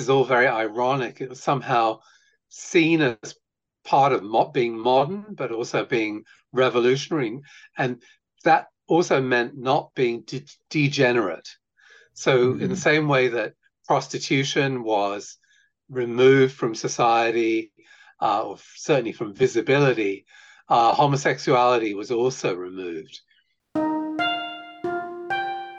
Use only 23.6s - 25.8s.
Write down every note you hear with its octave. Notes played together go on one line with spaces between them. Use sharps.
D#4
F5
F4
G5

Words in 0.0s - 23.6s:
is all very ironic. It was somehow seen as part of being modern, but also being revolutionary. And that also meant not being de- degenerate. So, mm-hmm. in the same way that prostitution was removed from society, uh, or certainly from visibility, uh, homosexuality was also removed.